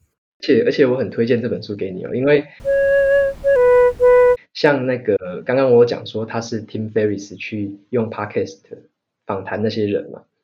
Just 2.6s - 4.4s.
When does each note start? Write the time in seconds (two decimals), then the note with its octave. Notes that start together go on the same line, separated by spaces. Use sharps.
2.65 C#5
3.44 C#5
3.56 B4
4.00 B4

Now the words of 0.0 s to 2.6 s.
而且而且我很推荐这本书给你哦，因为